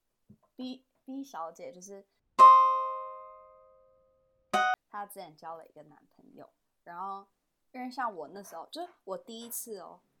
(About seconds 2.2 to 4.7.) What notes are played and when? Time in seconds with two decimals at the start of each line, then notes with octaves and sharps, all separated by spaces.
2.39 C5 D#5
4.53 D#5 F#5